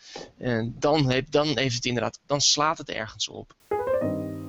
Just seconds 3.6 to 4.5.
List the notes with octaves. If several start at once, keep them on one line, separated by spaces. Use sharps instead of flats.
G#4
B4
C5
D5
G2 D#3 G3 C4 D#5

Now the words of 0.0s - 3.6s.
En dan heeft, dan heeft het inderdaad, dan slaat het ergens op.